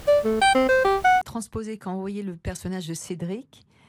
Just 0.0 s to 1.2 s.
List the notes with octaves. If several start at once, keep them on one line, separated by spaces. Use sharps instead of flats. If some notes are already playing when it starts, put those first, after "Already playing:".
D5
A3
G5
C4
C5
G4
F#5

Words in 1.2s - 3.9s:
transposé quand vous voyez le personnage de Cédric,